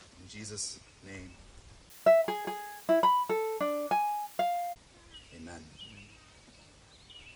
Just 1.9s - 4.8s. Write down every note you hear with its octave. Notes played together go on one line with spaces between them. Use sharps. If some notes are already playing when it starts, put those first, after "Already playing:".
E5
G#4
G#4
E4
B5
A4
D4
G#5
F5